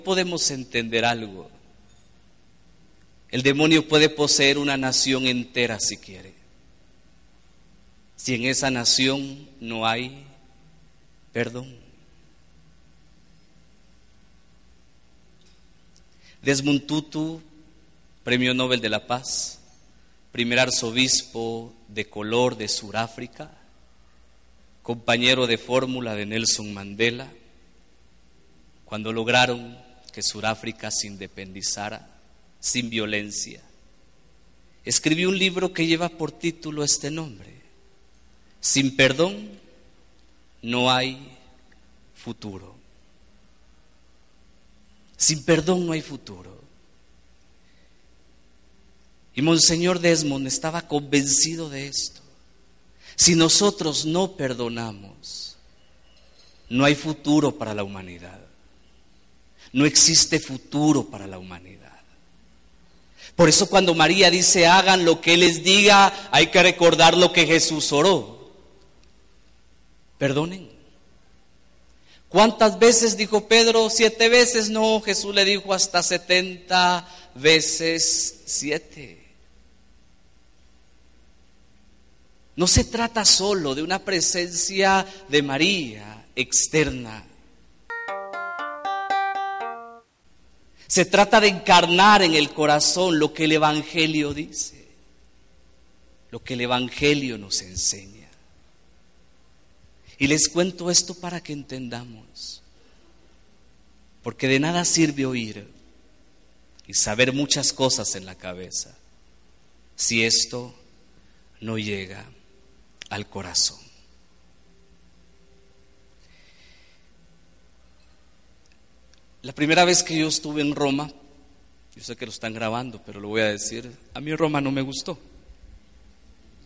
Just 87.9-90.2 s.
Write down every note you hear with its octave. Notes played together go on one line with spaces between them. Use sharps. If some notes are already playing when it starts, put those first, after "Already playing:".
Already playing: A#4
G3
F4
D4
G4
G4
G4
A#3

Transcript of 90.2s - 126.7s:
Se trata de encarnar en el corazón lo que el Evangelio dice, lo que el Evangelio nos enseña. Y les cuento esto para que entendamos. Porque de nada sirve oír y saber muchas cosas en la cabeza si esto no llega al corazón. La primera vez que yo estuve en Roma, yo sé que lo están grabando, pero lo voy a decir, a mí Roma no me gustó.